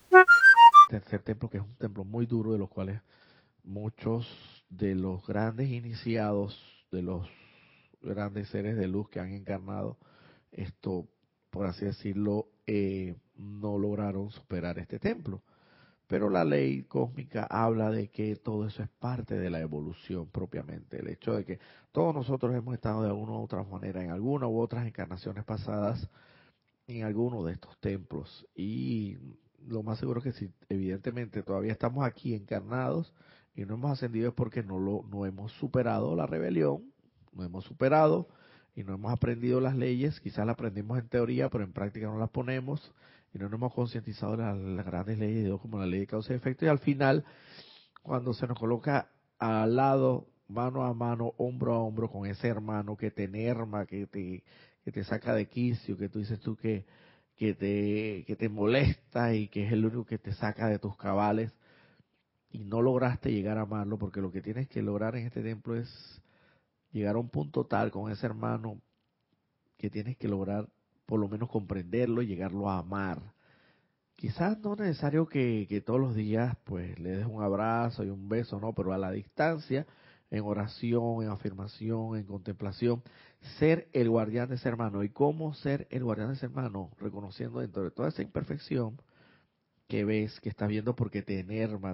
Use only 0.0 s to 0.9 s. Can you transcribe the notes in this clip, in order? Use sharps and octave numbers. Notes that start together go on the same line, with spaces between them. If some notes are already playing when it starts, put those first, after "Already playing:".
F#4
F6
G6
A#5
D6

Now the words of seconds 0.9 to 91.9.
tercer templo, que es un templo muy duro, de los cuales muchos de los grandes iniciados, de los grandes seres de luz que han encarnado, esto, por así decirlo, eh, no lograron superar este templo. Pero la ley cósmica habla de que todo eso es parte de la evolución propiamente. El hecho de que todos nosotros hemos estado de alguna u otra manera en alguna u otras encarnaciones pasadas en alguno de estos templos. Y lo más seguro es que si evidentemente todavía estamos aquí encarnados y no hemos ascendido es porque no, lo, no hemos superado la rebelión, no hemos superado y no hemos aprendido las leyes, quizás las aprendimos en teoría, pero en práctica no las ponemos y no nos hemos concientizado de las, grandes leyes de Dios como la ley de causa y efecto. Y al final cuando se nos coloca al lado mano a mano, hombro a hombro con ese hermano que te enerma, que te, que te saca de quicio, que tú dices tú que, que te, que te molesta y que es el único que te saca de tus cabales y no lograste llegar a amarlo, porque lo que tienes que lograr en este templo es llegar a un punto tal con ese hermano que tienes que lograr por lo menos comprenderlo y llegarlo a amar. Quizás no es necesario que, que todos los días pues le des un abrazo y un beso, no, pero a la distancia, en oración, en afirmación, en contemplación, ser el guardián de ese hermano. ¿Y cómo ser el guardián de ese hermano? Reconociendo dentro de toda esa imperfección que ves, que estás viendo porque te enerva,